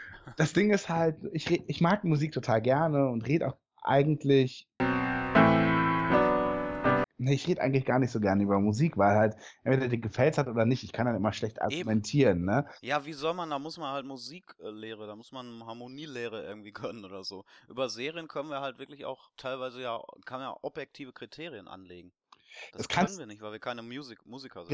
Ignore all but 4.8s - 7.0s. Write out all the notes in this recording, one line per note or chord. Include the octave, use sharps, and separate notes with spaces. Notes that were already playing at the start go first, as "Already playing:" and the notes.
Already playing: B2 F#3 C4
A2 E3 A3 C4 E4
F#3 B3 D4
C3 G3 B3 D4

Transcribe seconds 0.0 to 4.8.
Das Ding ist halt, ich, red, ich mag Musik total gerne und rede auch eigentlich,